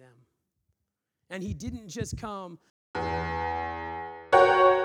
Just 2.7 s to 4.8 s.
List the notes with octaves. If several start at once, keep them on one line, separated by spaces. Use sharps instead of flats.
E2
F#4 A#4 C#5 F#5 G5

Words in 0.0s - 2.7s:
them. And he didn't just come